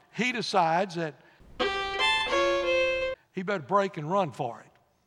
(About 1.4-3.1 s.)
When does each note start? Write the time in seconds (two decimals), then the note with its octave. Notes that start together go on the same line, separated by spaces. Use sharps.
1.60 G4
1.99 A5 C6
2.28 F4 C#5
2.65 C5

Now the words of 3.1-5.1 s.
he better break and run for it.